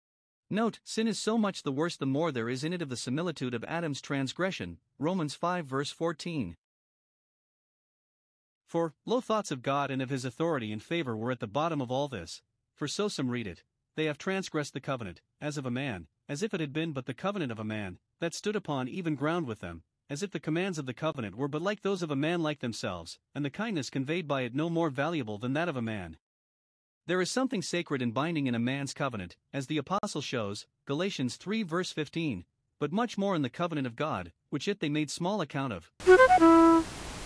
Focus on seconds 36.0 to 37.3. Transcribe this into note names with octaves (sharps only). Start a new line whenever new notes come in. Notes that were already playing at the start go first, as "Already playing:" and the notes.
F#4
C5
F#5
E4